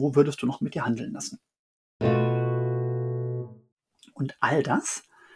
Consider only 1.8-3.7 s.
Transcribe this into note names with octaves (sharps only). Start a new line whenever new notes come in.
B2 A3 F4 F#4